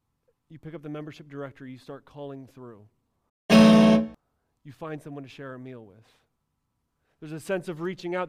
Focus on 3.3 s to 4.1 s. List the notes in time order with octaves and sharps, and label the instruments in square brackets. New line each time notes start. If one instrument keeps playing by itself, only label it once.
[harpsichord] B1 E3 F#3 A3 D#6